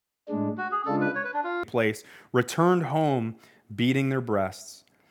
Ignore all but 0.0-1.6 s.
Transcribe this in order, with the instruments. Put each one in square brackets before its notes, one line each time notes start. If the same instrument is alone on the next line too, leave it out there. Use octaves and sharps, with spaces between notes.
[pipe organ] A2 G#3 D4
[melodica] F#4
G#4
[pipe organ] C#3 G#3 D4 F4 [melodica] A4
[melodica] B4
C#5
B4
D4
F4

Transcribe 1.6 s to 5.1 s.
place, returned home, beating their breasts.